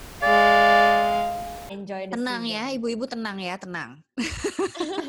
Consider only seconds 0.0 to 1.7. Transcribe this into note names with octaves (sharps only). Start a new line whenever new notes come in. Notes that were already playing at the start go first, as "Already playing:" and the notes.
G#3 D5 F5